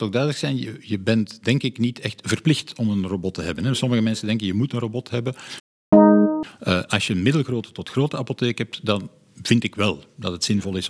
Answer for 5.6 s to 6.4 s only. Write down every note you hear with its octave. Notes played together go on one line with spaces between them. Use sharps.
G#3 D#4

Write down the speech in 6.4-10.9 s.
Uh, als je een middelgrote tot grote apotheek hebt, dan vind ik wel dat het zinvol is